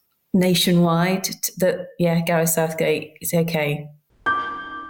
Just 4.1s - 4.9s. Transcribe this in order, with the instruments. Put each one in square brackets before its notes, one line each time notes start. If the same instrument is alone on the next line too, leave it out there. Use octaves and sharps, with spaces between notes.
[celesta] D6 [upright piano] G6